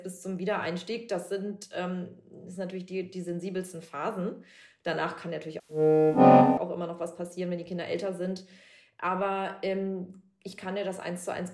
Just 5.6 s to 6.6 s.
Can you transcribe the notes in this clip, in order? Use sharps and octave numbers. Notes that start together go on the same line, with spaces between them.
D#3
C#3 F#3 G#3 B3 C4 D4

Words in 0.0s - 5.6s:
bis zum Wiedereinstieg, das sind ähm, ist natürlich die, die sensibelsten Phasen. Danach kann natürlich